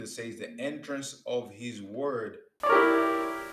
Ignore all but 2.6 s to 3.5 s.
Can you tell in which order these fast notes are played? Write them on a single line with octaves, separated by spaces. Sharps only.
D5 C#5 A#4 G4 E4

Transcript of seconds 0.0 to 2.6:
that says, The entrance of his word